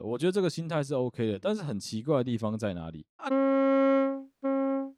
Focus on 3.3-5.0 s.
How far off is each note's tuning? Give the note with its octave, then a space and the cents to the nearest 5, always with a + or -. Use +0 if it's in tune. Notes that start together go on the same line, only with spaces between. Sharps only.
C#4 -40
C#4 -40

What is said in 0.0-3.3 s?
我觉得这个心态是 OK 的，但是很奇怪的地方在哪里啊？